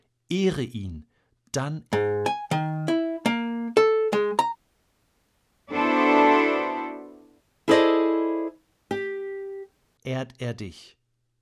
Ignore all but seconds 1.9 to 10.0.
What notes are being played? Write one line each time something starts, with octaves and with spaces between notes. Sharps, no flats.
G#2
G#5
D#3
E4
A#3
A4
G#3
A#5
B3 D4 E4 F#4 A4 C5
E4 G#4 A4 C5 D5 D#5
G4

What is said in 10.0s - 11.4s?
ehrt er dich.